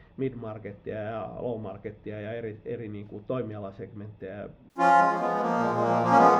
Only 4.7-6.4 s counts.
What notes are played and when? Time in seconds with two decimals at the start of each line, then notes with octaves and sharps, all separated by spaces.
4.78 F3 C#4 F4
4.94 F3
4.99 G#3
5.09 F3
5.20 G#3 B3
5.25 F3
5.40 F3 A#3
5.56 A#2 G#3
5.71 A#2
5.82 F3 A#3
6.02 F3 A#3
6.10 C#4
6.17 F3 G#3 B3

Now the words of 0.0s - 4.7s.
mid-markettia ja low-markettia ja eri, eri niin kuin toimialasegmenttejä,